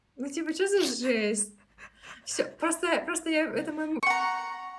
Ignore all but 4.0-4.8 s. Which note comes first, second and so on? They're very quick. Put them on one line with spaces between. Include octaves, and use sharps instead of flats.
C#6 F#5 A#5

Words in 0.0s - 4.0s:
Ну типа, что за жесть? Все, просто, просто я, это моему...